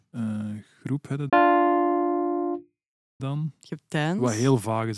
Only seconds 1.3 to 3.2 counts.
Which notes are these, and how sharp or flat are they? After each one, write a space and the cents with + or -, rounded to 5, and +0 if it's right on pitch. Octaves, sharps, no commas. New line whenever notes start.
D4 +0 F4 +0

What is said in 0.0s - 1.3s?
Eh, groep hebben